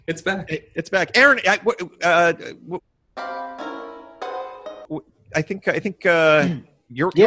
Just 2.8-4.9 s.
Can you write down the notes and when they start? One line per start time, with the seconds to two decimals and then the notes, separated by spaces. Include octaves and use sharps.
3.17 C4 G4 F5 B5
3.58 C#4 E4 F4 A#4
4.22 G#4 B4 C5 F#5
4.66 D#5